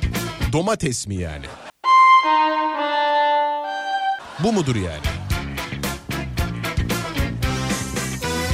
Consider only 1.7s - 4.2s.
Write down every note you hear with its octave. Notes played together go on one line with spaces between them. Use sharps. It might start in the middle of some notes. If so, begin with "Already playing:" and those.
C6
D#4
D4
G5